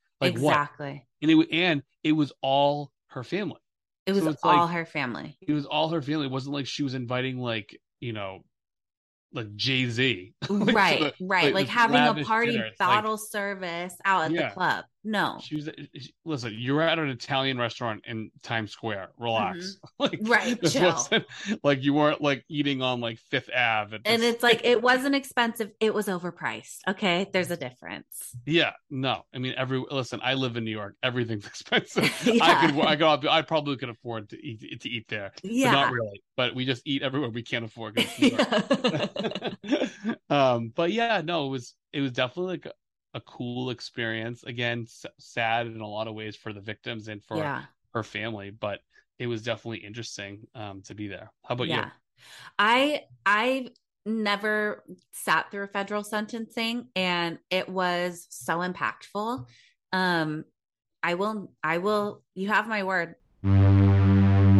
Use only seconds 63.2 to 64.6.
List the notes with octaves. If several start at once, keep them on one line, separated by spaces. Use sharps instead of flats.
G2
G2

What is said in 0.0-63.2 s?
Like what? exactly. And it and it was all her family. It was So all like- her family. It was all her family. It wasn't like she was inviting like you know, like Jay Z. right, right. Like, having a party like- bottle service out at Yeah. the club. No. She was she- listen. You're at an Italian restaurant in Times Square. Relax, like Mm-hmm. Right, this chill. wasn't- like you weren't like eating on like Fifth Ave. And it's like it wasn't expensive. It was overpriced. Okay. There's a difference. yeah, no. I mean, every listen. I live in New York. Everything's expensive. Yeah. I could, I could, I probably could afford to eat to eat there. But Yeah. not really. But we just eat everywhere we can't afford. 'cause it's New York. um, but yeah, no, it was it was definitely like a, cool experience. Again, s- sad in a lot of ways for the victims and for yeah. her family, but it was definitely interesting um, to be there. How about you? yeah. I I never sat through a federal sentencing and it was so impactful. Um I will I will you have my word.